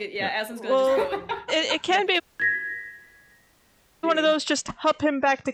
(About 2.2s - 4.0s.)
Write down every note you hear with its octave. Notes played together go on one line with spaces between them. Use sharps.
G#6 A#6 B6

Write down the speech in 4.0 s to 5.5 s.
one of those just hup him back to